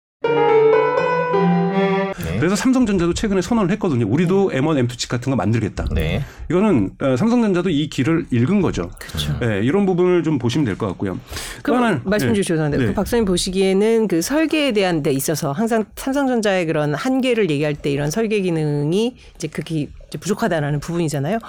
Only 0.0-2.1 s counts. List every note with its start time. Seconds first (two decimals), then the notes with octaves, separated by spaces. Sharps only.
0.24 D3 A#4
0.36 G#4
0.48 A4
0.73 B4
0.97 E3 B4
1.33 F3 G4
1.70 G3